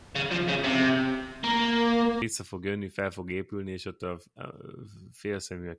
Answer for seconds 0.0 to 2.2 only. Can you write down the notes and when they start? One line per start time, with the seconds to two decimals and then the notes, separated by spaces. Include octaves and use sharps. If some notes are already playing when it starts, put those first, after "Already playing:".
0.15 C#3
0.31 F3
0.48 C#3
0.64 C3
1.44 A#3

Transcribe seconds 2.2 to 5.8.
vissza fog jönni, fel fog épülni, és ott a félszeműek